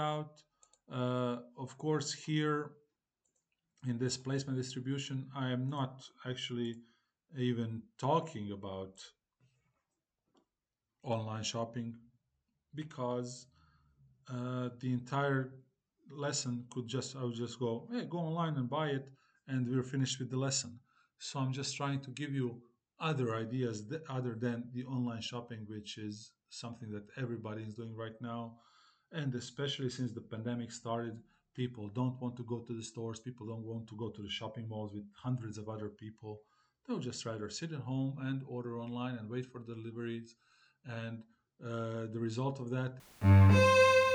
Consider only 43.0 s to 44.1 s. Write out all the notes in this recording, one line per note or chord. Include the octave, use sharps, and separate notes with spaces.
G2
C5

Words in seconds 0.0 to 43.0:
out Uh, of course, here in this placement distribution, I am not actually even talking about online shopping because uh, the entire lesson could just I would just go, hey, go online and buy it, and we're finished with the lesson. So I'm just trying to give you other ideas th- other than the online shopping, which is something that everybody is doing right now, and especially since the pandemic started, people don't want to go to the stores. People don't want to go to the shopping malls with hundreds of other people. They'll just rather sit at home and order online and wait for deliveries. And uh, the result of that